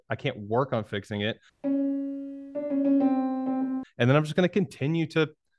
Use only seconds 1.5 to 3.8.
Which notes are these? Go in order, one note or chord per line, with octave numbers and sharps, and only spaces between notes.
C#4
D4
C#4
C#4
C4
C4
C4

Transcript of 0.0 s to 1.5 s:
I can't work on fixing it.